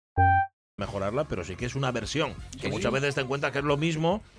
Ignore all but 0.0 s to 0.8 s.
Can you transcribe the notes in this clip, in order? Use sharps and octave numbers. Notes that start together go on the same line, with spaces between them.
F#2 G5